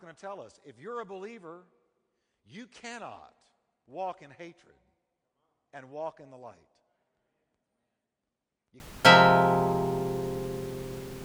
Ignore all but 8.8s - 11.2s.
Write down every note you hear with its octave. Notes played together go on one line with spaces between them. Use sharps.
C3 F3 G#3 A#4 E5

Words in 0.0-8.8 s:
going to tell us. If you're a believer, you cannot walk in hatred and walk in the light. You